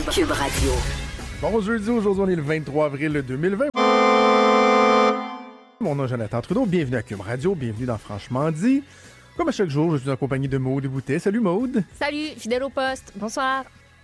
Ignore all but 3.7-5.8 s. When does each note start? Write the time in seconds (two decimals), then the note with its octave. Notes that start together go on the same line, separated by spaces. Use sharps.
3.76 A3 B3 C4 C6 D6